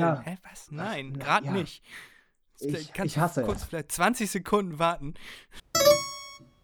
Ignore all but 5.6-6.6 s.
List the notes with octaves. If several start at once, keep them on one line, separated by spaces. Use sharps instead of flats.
E5
C#5
D5
C#6